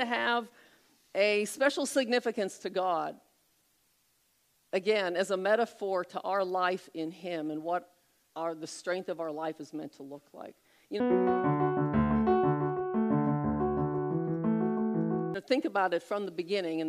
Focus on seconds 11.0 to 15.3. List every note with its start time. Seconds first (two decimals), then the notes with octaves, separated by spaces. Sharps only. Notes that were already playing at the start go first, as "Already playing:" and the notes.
Already playing: B3
11.10 F#3
11.27 F#4
11.44 D3
11.60 F#4
11.77 D3
11.93 D2
12.10 A3
12.27 F#4
12.43 D3
12.60 F#4
12.76 F#4
12.94 A3
13.10 D3
13.27 D3
13.44 D2
13.60 F#4
13.77 D3
13.94 F#4
14.11 E3
14.27 E3
14.44 A3
14.60 F#4
14.77 A3
14.94 E3
15.11 F#4